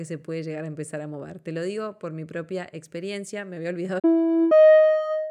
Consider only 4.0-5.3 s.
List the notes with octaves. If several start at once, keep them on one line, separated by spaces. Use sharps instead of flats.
E4
D#5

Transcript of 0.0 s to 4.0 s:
que se puede llegar a empezar a mover. Te lo digo por mi propia experiencia, me había olvidado